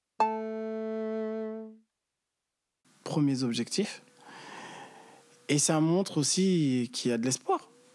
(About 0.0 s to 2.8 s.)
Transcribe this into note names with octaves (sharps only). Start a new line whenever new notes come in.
A3 A5